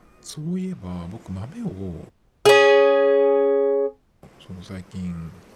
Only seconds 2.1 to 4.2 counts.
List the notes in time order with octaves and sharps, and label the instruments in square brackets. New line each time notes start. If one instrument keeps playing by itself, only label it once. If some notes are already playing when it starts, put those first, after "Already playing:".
[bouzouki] C#4 G#4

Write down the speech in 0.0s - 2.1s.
そういえば僕豆を